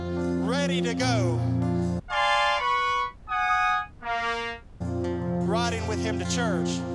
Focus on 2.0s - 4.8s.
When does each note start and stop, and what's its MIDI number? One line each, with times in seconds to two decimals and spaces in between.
2.10 2.55 74
2.10 2.55 77
2.10 2.55 80
2.10 2.55 81
2.10 2.55 84
2.10 2.55 86
2.58 3.04 71
2.58 3.04 83
2.58 3.04 85
3.29 3.80 78
3.29 3.80 80
3.29 3.80 87
4.03 4.51 58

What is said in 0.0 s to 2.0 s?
ready to go,